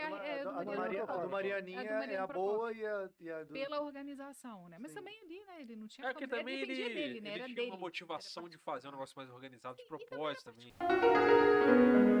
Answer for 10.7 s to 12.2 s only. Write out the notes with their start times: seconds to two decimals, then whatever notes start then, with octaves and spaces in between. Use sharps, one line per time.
10.80 F4
10.90 F#4
11.02 A#4
11.15 G#4
11.28 A#4
11.61 C#4
11.68 B3
11.94 G#3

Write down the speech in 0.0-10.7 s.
é- do, é a, do a, do Maria- a do. Marianinha É é, a boa e a, e a do... pela organização, né? Mas Sim. também ali, né? Ele não tinha É como- também ele, dependia dele, né? ele Era tinha dele. uma motivação de fazer um negócio mais organizado de E- também propósito era também.